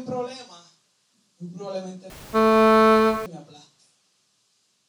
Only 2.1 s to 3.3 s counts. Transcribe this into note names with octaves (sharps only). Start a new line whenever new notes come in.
A3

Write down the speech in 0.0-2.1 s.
problemas, muy probablemente